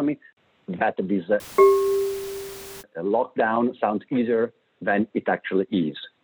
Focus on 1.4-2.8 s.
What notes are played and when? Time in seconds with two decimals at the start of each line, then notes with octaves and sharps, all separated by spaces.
1.58 G4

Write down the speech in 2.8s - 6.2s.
lockdown sounds easier than it actually is.